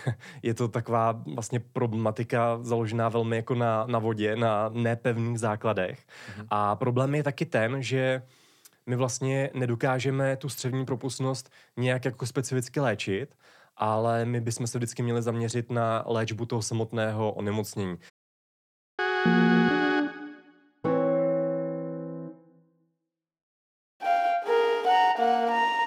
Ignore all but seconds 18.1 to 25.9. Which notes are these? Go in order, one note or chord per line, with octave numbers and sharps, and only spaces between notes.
F#4 G#4
F3 A#3
D4
E3 C4 E4 B4 C#5
F5 G5
G#4 A#4
F#5 A#5
A#3 F#5
A#5